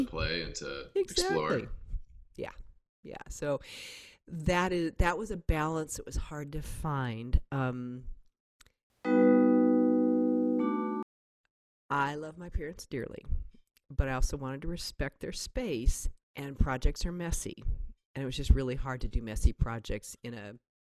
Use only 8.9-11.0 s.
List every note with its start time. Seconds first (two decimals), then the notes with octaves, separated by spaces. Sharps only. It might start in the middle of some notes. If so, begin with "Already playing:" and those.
9.05 G3 B3 D#4 F#4 B4
10.59 A3 D4 F#4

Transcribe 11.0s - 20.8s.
I love my parents dearly, but I also wanted to respect their space and projects are messy. And it was just really hard to do messy projects in a